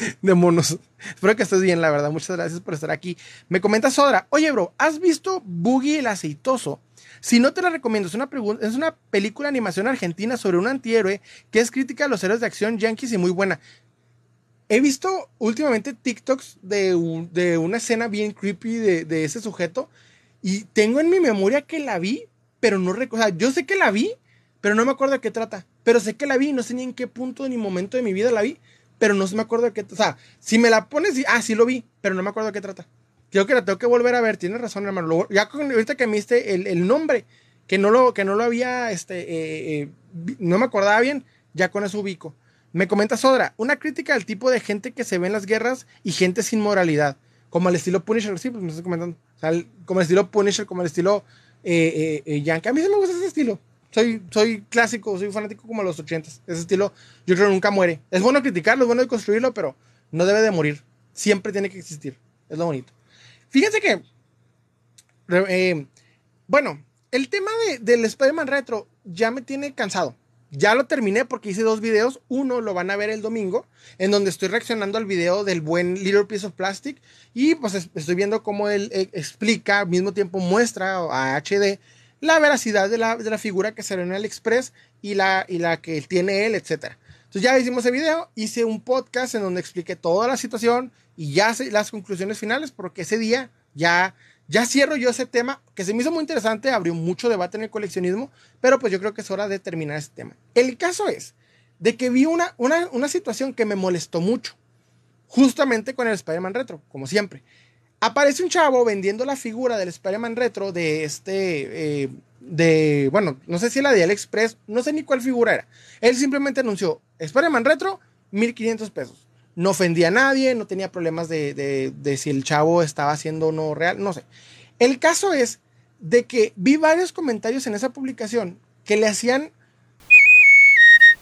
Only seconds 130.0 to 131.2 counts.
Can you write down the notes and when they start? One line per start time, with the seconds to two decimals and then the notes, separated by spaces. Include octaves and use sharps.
130.11 D#7
130.19 C#7
130.26 D#7
130.43 C#7
130.77 A#6
131.00 A#6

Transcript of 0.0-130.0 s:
de monos. Espero que estés bien, la verdad. Muchas gracias por estar aquí. Me comenta Sodra, oye bro, ¿has visto Boogie el aceitoso? Si no te la recomiendo, es una, es una película de animación argentina sobre un antihéroe que es crítica a los héroes de acción yankees y muy buena. He visto últimamente TikToks de, de una escena bien creepy de, ese sujeto y tengo en mi memoria que la vi, pero no recuerdo. Sea, yo sé que la vi, pero no me acuerdo de qué trata. Pero sé que la vi, no sé ni en qué punto ni momento de mi vida la vi, pero no me acuerdo de qué. O sea, si me la pones, ah, sí lo vi, pero no me acuerdo de qué trata. Creo que la tengo que volver a ver. Tienes razón, hermano. ya ahorita que me diste el, nombre, que no lo, que no lo había, este, eh, eh, no me acordaba bien, ya con eso ubico. Me comenta Sodra, una crítica al tipo de gente que se ve en las guerras y gente sin moralidad, como el estilo Punisher, sí, pues me estás comentando, como el estilo Punisher, como el estilo eh, eh, eh, Yankee. A mí sí me gusta ese estilo. Soy, soy clásico, soy fanático como los ochentas. Ese estilo, yo creo nunca muere. Es bueno criticarlo, es bueno construirlo, pero no debe de morir. Siempre tiene que existir. Es lo bonito. Fíjense que, bueno, el tema de, del Spider-Man Retro ya me tiene cansado. Ya lo terminé porque hice dos videos. Uno lo van a ver el domingo, en donde estoy reaccionando al video del buen Little Piece of Plastic. Y pues estoy viendo cómo él eh, explica, al mismo tiempo muestra a HD la veracidad de la, de la figura que salió en el Express y la, y la que tiene él, etc. Entonces ya hicimos el video, hice un podcast en donde expliqué toda la situación y ya las conclusiones finales, porque ese día ya ya cierro yo ese tema, que se me hizo muy interesante, abrió mucho debate en el coleccionismo, pero pues yo creo que es hora de terminar ese tema. El caso es de que vi una, una, situación que me molestó mucho, justamente con el Spider-Man Retro, como siempre. Aparece un chavo vendiendo la figura del Spider-Man Retro de este, eh, de, bueno, no sé si la de AliExpress, no sé ni cuál figura era. Él simplemente anunció, Spider-Man Retro, 1500 pesos. No ofendía a nadie, no tenía problemas de, de, de si el chavo estaba haciendo o no real, no sé. El caso es de que vi varios comentarios en esa publicación que le hacían,